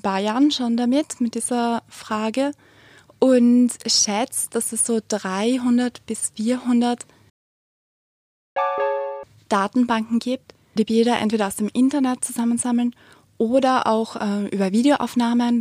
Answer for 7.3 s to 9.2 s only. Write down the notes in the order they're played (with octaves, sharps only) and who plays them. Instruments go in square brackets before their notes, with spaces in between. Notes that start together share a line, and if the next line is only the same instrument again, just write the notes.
[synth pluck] C#5 F#5 G#5 A5 D6
G#4 C#5 A5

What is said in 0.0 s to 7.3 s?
paar Jahren schon damit, mit dieser Frage und schätzt, dass es so 300 bis 400